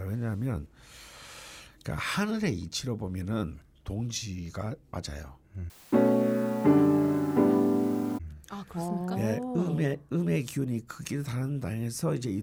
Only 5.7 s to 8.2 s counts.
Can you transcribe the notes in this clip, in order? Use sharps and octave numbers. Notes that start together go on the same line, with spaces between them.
B2 A3 C#4
F#2 D3 G3 D4
A2 G3 B3 D4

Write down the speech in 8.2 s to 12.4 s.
아 그렇습니까? 어. 예, 음의 음의 기운이 크게 다는 당에서 이제 이